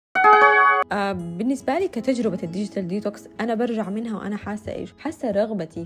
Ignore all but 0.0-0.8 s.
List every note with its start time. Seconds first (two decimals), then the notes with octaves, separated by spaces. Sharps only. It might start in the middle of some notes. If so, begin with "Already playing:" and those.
0.15 F#5
0.24 G#4
0.33 F#5
0.41 C#5